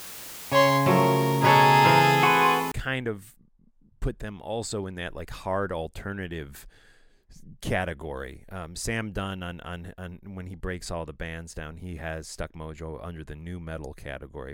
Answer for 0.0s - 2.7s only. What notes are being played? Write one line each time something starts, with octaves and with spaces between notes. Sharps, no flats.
C#3 C#5 C6
F3 F#3 A3 A#4
B2 G#4 A4 B4 C#5 A#5
E3 C4 F5
F#4 B4 C6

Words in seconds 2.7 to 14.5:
kind of put them also in that like hard alternative category. Um, Sam Dunn on, on on when he breaks all the bands down, he has Stuck Mojo under the new metal category.